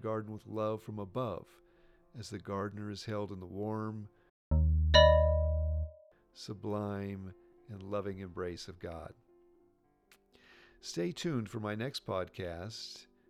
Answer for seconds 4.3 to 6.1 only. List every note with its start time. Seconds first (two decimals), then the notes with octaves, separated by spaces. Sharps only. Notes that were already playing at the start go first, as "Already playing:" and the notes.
4.51 D#2
4.94 D#2 D5 D#5 B5